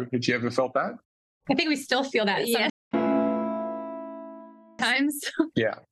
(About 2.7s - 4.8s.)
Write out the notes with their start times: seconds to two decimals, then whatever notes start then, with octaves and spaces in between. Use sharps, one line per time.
2.93 A3 C#4 E4 F4 B4 F5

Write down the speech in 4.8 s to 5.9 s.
sometimes. yeah.